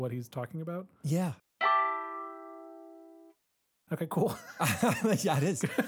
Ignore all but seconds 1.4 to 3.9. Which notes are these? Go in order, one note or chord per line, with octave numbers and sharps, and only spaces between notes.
E4 G4 A5 D6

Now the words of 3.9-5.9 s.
Okay, cool. yeah, it is